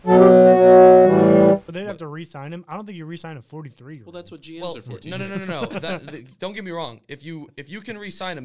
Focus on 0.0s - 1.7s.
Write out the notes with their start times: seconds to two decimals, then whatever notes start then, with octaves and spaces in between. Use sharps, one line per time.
0.06 B2 F#3 A4
0.19 G4
0.44 F#4
0.56 B2 F#3
1.04 A2 E3 G3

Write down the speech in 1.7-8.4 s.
So they'd have to re-sign him. I don't think you re-sign a 43 year Well, that's what GMs Well, are for. no, no, no, no, no. that, th- don't get me wrong. If you if you can re-sign him,